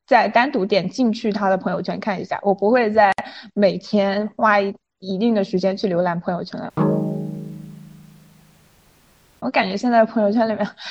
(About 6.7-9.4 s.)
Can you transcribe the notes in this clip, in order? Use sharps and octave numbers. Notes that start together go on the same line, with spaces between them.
D#3 F#3 G#3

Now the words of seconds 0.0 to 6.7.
再单独点进去他的朋友圈看一下，我不会再每天花一一定的时间去浏览朋友圈了。